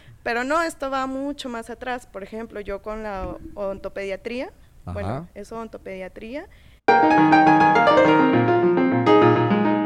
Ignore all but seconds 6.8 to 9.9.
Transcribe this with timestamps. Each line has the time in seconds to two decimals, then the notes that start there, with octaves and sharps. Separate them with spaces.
6.88 A#3 G5
7.03 D#4
7.11 G#5
7.18 D#3
7.31 D#4 G5
7.46 D#3 G#5
7.60 D#3 G#5
7.75 A#3 F5
7.87 D#4 D5
7.97 C5
8.05 D#3 A#4
8.19 C4
8.33 A#2
8.48 F4
8.63 F3
8.77 C4
8.92 A#2
9.06 D#4 G#4
9.22 A#2
9.36 A#2
9.50 G#3
9.65 D#4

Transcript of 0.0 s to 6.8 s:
Pero no, esto va mucho más atrás. Por ejemplo, yo con la ontopediatría, Ajá. bueno, es ontopediatría,